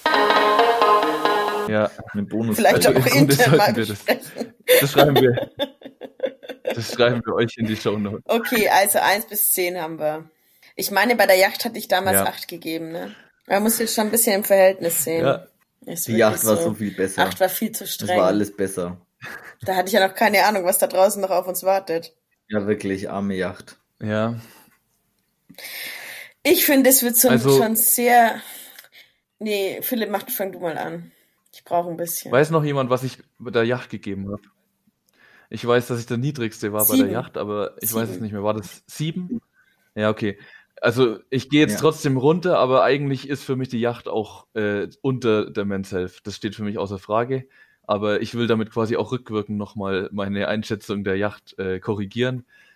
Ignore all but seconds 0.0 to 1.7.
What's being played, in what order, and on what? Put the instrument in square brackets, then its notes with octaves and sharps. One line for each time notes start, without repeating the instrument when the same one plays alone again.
[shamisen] D#4
G#3 C#4
D#4
G#3 C#4
A#3
G#3
D#3
G#3
G#3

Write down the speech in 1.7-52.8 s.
Ja. Eine Bonus. Vielleicht auch intern mal wir das, das schreiben wir. Das schreiben wir euch in die Show Notes. Okay, also 1 bis 10 haben wir. Ich meine, bei der Yacht hatte ich damals ja. 8 gegeben, ne? Man muss jetzt schon ein bisschen im Verhältnis sehen. Ja. Die Yacht war so, so viel besser. 8 war viel zu streng. Das war alles besser. Da hatte ich ja noch keine Ahnung, was da draußen noch auf uns wartet. Ja, wirklich, arme Yacht. Ja. Ich finde, es wird so also, schon sehr. Nee, Philipp, mach, fang du mal an. Ich brauche ein bisschen. Weiß noch jemand, was ich bei der Yacht gegeben habe? Ich weiß, dass ich der niedrigste war sieben. bei der Yacht, aber ich sieben. weiß es nicht mehr. War das sieben? Ja, okay. Also ich gehe jetzt ja. trotzdem runter, aber eigentlich ist für mich die Yacht auch äh, unter der Men's Health. Das steht für mich außer Frage aber ich will damit quasi auch rückwirkend nochmal meine Einschätzung der Yacht äh, korrigieren.